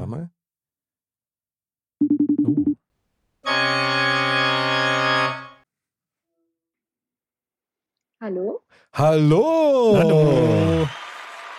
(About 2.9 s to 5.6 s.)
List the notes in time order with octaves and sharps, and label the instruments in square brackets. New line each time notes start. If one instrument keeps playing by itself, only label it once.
[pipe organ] C3 C#4 D#5 C#6 G#6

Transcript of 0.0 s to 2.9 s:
Dreimal.